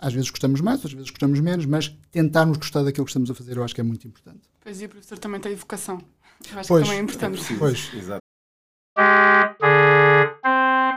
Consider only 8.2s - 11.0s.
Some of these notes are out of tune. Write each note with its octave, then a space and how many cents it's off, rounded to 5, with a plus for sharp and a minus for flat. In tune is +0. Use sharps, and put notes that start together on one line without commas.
G#3 +0 G4 -20
D3 +0 G#4 +0
C4 +0 C5 +0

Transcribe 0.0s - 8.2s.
Às vezes gostamos mais, às vezes gostamos menos, mas tentarmos gostar daquilo que estamos a fazer eu acho que é muito importante. Pois e o professor também tem vocação. Eu acho pois, que também é importante. É pois, Exato.